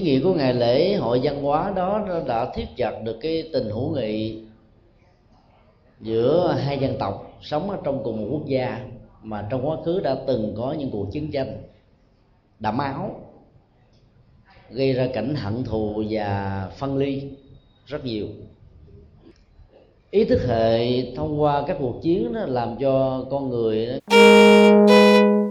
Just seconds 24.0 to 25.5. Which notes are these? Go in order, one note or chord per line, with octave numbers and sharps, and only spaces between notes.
G#3 A#4
B4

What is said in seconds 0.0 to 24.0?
nghĩa của ngày lễ hội văn hóa đó nó đã thiết chặt được cái tình hữu nghị giữa hai dân tộc sống ở trong cùng một quốc gia mà trong quá khứ đã từng có những cuộc chiến tranh, đẫm máu, gây ra cảnh hận thù và phân ly rất nhiều. Ý thức hệ thông qua các cuộc chiến đó làm cho con người